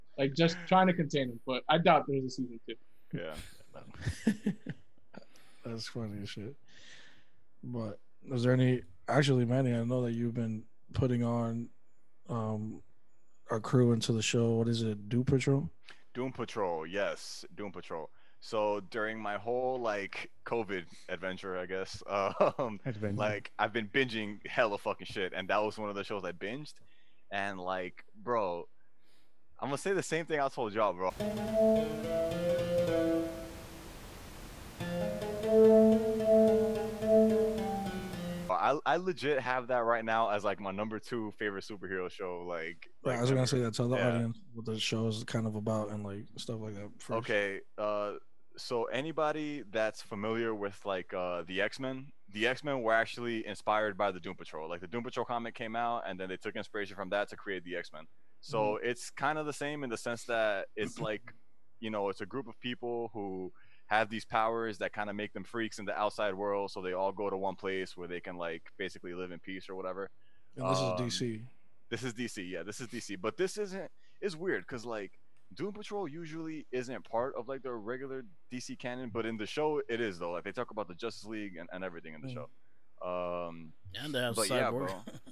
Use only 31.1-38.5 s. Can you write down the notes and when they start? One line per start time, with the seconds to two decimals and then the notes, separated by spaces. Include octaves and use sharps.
31.20 G#3
31.37 G#3
31.48 A3
31.76 D#3
32.03 E3
32.31 F3
32.49 F#3
32.59 F3
32.78 F3
32.87 E3
34.80 F3
35.01 G#3
35.22 G#3
35.43 A3
35.64 A3
35.92 A#3
36.20 A3
36.47 G#3
36.75 G#3
37.02 A3
37.30 G#3
37.58 G3
37.86 F#3
38.13 F3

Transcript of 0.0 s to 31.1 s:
Like just trying to contain them, but I doubt there's a season two. yeah. that's funny as shit. But is there any? Actually, Manny, I know that you've been putting on um our crew into the show. What is it? Doom Patrol? Doom Patrol, yes, Doom Patrol. So during my whole like COVID adventure, I guess, um, Adventure. like I've been binging hella fucking shit, and that was one of the shows I binged. And like, bro, I'm gonna say the same thing I told y'all, bro.